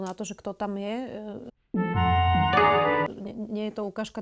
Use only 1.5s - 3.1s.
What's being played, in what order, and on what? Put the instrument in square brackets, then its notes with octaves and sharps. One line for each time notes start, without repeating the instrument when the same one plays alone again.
[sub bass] F3 [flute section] A4
[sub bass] F2 [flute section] F#5 A#5 C6
[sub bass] D#3
[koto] G#4 D5
[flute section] D4 A4 B4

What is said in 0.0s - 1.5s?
na to, že kto tam je. E,